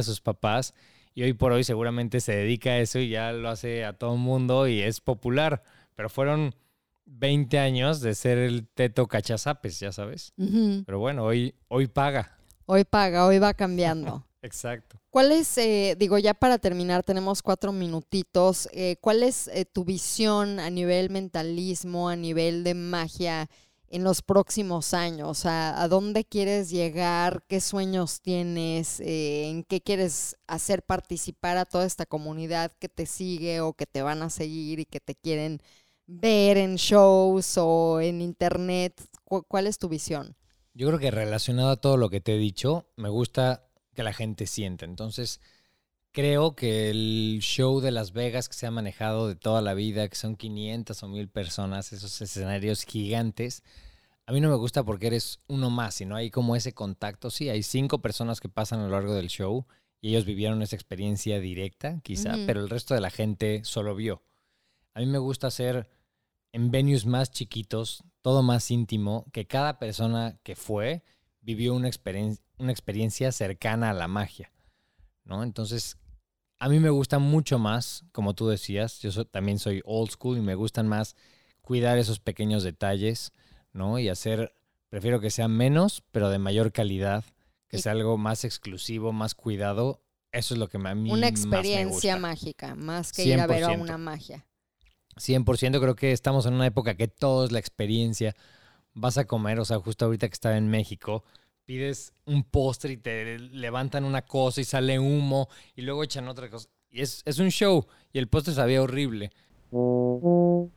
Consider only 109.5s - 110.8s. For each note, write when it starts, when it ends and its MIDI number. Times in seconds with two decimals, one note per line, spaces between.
109.73 110.14 47
110.23 110.60 53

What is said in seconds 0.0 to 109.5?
sus papás. Y hoy por hoy seguramente se dedica a eso y ya lo hace a todo el mundo y es popular. Pero fueron 20 años de ser el teto cachazapes, ya sabes. Pero bueno, hoy, hoy paga. Hoy paga, hoy va cambiando. Exacto. ¿Cuál es, eh, digo, ya para terminar, tenemos cuatro minutitos, eh, ¿cuál es eh, tu visión a nivel mentalismo, a nivel de magia en los próximos años? ¿a dónde quieres llegar? ¿Qué sueños tienes? Eh, ¿En qué quieres hacer participar a toda esta comunidad que te sigue o que te van a seguir y que te quieren ver en shows o en internet? ¿Cu- ¿Cuál es tu visión? Yo creo que relacionado a todo lo que te he dicho, me gusta que la gente sienta. Entonces, creo que el show de Las Vegas que se ha manejado de toda la vida, que son 500 o 1000 personas, esos escenarios gigantes, a mí no me gusta porque eres uno más, sino hay como ese contacto. Sí, hay cinco personas que pasan a lo largo del show y ellos vivieron esa experiencia directa, quizá, pero el resto de la gente solo vio. A mí me gusta hacer en venues más chiquitos, todo más íntimo, que cada persona que fue vivió una, experien- una experiencia cercana a la magia, ¿no? Entonces, a mí me gusta mucho más, como tú decías, yo so- también soy old school y me gustan más cuidar esos pequeños detalles, ¿no? Y hacer, prefiero que sea menos, pero de mayor calidad, que sea algo más exclusivo, más cuidado. Eso es lo que a mí Una más me experiencia gusta. mágica, más que ir a ver a 100%. una magia. 100% creo que estamos en una época que todo es la experiencia. Vas a comer, o sea, justo ahorita que estaba en México, pides un postre y te levantan una cosa y sale humo y luego echan otra cosa. Y es, es un show y el postre sabía horrible,